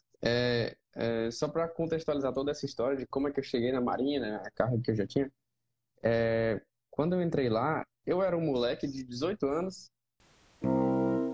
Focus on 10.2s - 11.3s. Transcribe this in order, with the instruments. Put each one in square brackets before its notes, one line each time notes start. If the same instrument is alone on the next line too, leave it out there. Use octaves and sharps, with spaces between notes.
[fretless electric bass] C2 [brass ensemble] C4 E4 A#4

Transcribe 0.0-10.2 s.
é, é, só para contextualizar toda essa história de como é que eu cheguei na Marinha, né, a carro que eu já tinha, é, quando eu entrei lá, eu era um moleque de 18 anos